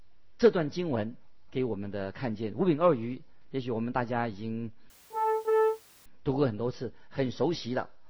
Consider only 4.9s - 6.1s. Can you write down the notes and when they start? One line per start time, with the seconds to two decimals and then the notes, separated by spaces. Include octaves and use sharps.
5.13 A4
5.46 A4